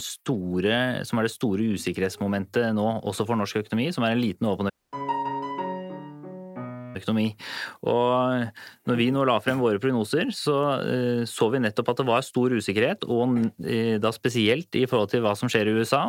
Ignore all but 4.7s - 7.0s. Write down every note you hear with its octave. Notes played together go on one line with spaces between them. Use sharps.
C#3 B5
A#5
C#3 A#5
B5
F#3 A#5
D3
F#3
B2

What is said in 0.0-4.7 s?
den store, som er det store usikkerhetsmomentet nå, også for norsk økonomi, som er en liten åpen